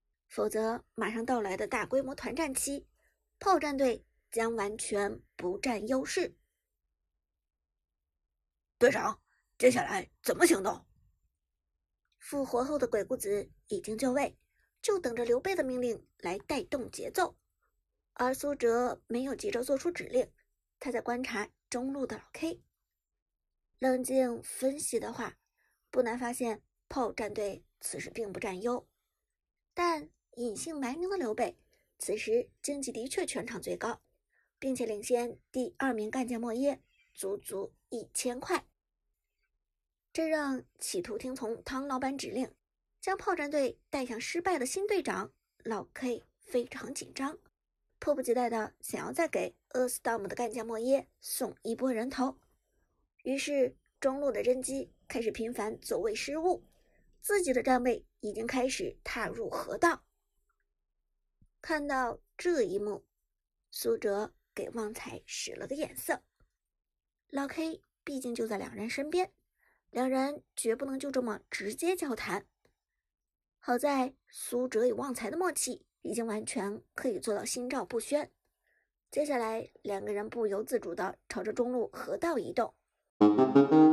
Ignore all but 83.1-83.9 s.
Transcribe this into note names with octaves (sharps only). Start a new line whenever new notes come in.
G#2
C3
C#3
D#3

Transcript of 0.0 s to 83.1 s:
否则马上到来的大规模团战期，炮战队将完全不占优势。队长，接下来怎么行动？复活后的鬼谷子已经就位，就等着刘备的命令来带动节奏。而苏哲没有急着做出指令，他在观察中路的老 K。冷静分析的话，不难发现炮战队此时并不占优，但隐姓埋名的刘备此时经济的确全场最高，并且领先第二名干将莫邪足足一千块。这让企图听从汤老板指令，将炮战队带向失败的新队长 老 K 非常紧张，迫不及待的想要再给阿斯道姆的干将莫耶送一波人头。于是中路的甄姬开始频繁走位失误，自己的站位已经开始踏入河道。看到这一幕，苏哲给旺财使了个眼色，老 K 毕竟就在两人身边。两人绝不能就这么直接交谈。好在苏哲与旺财的默契已经完全可以做到心照不宣。接下来，两个人不由自主地朝着中路河道移动，